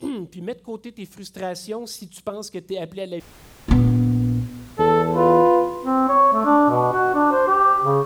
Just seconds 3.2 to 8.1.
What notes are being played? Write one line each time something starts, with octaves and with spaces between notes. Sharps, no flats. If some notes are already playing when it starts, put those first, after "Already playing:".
A#1 B3
E2 A4
F4 B4
C4
C#5
A3
D4
B2
F#4
D4
C5
G4
C#3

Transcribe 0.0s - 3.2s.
puis mets de côté tes frustrations si tu penses que tu es appelé à la